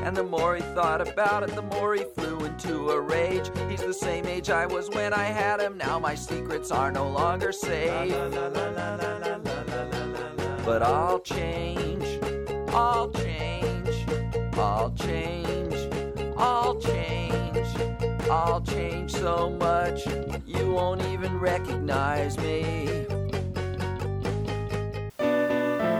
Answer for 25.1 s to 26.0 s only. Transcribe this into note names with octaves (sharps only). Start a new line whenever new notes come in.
B2 B3 D4 D5
B2 B3 D4
A2 F3 A3 E5